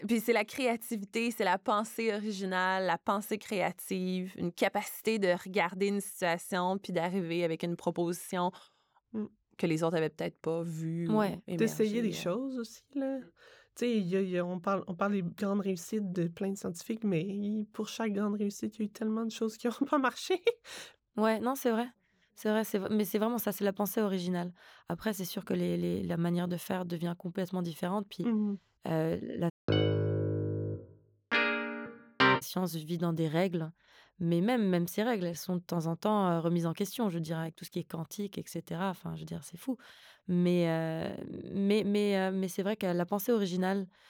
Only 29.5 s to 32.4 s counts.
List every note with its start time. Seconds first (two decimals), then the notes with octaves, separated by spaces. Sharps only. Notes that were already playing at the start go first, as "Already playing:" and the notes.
29.68 G#1 F#5
31.32 A#3 D4 G#4 A#4
32.20 C3 G3 C4 G4 A#4 D5